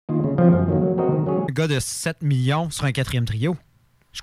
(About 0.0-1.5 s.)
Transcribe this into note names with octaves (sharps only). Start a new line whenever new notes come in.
D#3 A#3 F4
C#3
F3 C4
F#2
D#3 F#3 A#3
F#3
C4 F#4 A#4 D#5
D#3
F#3 C#4 G#4 C#5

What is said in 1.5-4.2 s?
un gars de 7 millions sur un quatrième trio. Je